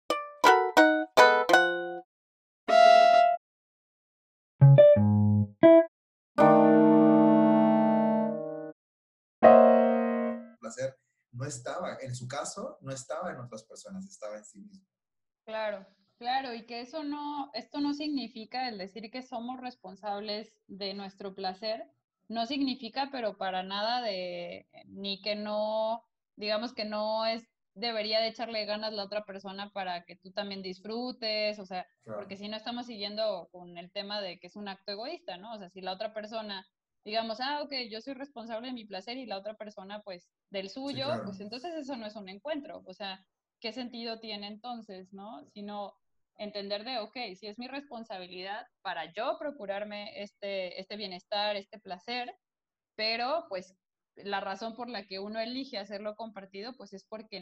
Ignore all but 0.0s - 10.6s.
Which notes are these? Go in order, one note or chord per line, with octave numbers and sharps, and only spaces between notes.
D5
F#4 A4 A#4 B5
D#4 F#5
G#3 B3 A4 B4
F3 F#5
E5 F5
C#3
D5
G#2
E4
D#3 A3 D4
A#3 C5 C#5 D#5 E5 F#5